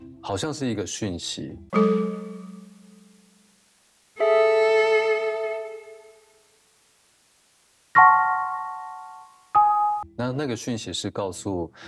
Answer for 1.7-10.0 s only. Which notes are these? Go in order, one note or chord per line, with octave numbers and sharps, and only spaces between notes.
F#3 G#3 A4
G#4 A4 E5 B6
F#5 A5 C6 C#6 F6 A#6
G#5 D#6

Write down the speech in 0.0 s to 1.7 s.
好像是一个讯息。